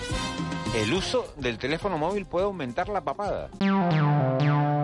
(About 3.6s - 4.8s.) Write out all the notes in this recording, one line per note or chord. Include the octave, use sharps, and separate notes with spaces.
G3
F3
D#3
D3
C3
D3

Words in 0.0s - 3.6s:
El uso del teléfono móvil puede aumentar la papada.